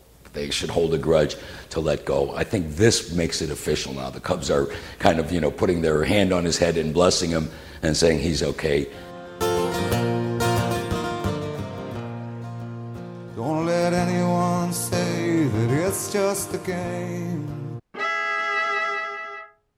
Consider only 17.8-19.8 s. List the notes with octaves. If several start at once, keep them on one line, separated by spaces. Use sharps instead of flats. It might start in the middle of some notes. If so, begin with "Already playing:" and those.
G#4 E5